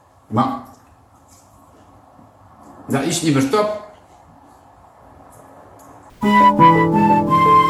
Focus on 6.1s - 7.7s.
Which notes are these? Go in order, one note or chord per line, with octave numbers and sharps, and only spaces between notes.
G#3 B5
D4
E3 B5
A4
G#3 A5
D4
E3 C6
A4